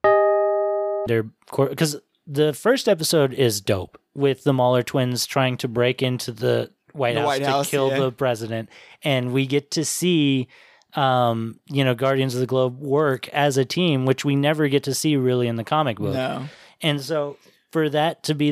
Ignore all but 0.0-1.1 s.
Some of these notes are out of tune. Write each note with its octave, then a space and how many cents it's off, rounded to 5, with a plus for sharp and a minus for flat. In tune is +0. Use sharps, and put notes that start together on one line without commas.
G4 +25 D#5 +0 G#5 +0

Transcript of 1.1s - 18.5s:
their because the first episode is dope with the Mauler twins trying to break into the White House White to kill yeah. the president, and we get to see. Um, you know, Guardians of the Globe work as a team, which we never get to see really in the comic book. No. And so for that to be